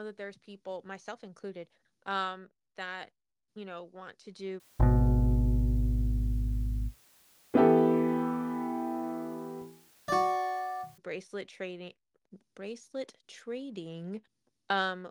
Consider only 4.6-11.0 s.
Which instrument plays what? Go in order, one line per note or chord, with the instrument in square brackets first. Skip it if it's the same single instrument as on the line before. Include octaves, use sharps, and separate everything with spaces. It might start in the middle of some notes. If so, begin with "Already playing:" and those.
[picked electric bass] G#1 B2
[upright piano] E3 B3 E4 G4 A4
[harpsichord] F#4 D5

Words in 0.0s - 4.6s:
that there's people, myself included, um, that, you know, want to do